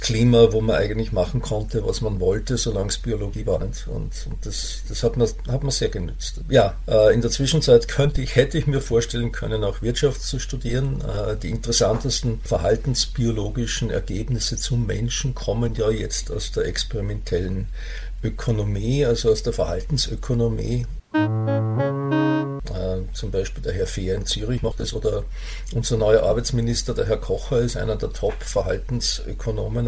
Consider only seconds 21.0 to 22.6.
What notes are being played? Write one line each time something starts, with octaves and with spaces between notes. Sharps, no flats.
A2 D#4
C#4
C#3 C#4
D#4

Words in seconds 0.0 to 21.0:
Klima, wo man eigentlich machen konnte, was man wollte, solange es Biologie war. Und, und das, das hat, man, hat man sehr genützt. Ja, äh, in der Zwischenzeit könnte ich, hätte ich mir vorstellen können, auch Wirtschaft zu studieren. Die interessantesten verhaltensbiologischen Ergebnisse zum Menschen kommen ja jetzt aus der experimentellen Ökonomie, also aus der Verhaltensökonomie.